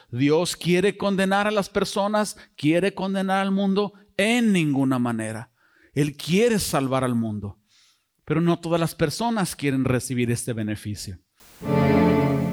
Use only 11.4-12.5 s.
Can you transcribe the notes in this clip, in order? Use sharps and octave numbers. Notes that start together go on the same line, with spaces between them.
F2 C#3 F3 A3 D4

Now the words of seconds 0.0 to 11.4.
Dios quiere condenar a las personas, quiere condenar al mundo en ninguna manera. Él quiere salvar al mundo, pero no todas las personas quieren recibir este beneficio.